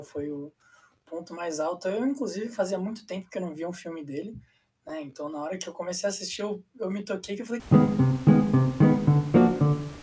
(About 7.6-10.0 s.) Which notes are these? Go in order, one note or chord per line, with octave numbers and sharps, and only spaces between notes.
D#3 G#3 B3
C3
D#3 G#3 B3
C3
D#3 G#3 B3
D3
F3 A#3 D4 F#4
D3